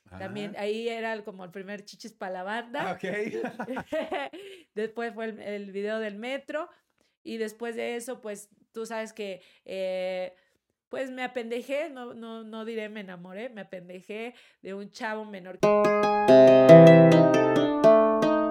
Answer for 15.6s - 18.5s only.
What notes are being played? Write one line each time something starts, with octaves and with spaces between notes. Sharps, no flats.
G#3
G#4
G#5
C3
D#5
E3
E5
D#4
A4
D4
A3
D#4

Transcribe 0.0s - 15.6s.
también ahí era como el primer chichis para la banda. Ok. después fue el, video del metro. Y después de eso, pues tú sabes que, eh, pues me apendejé, no, no, no diré me enamoré, me apendejé de un chavo menor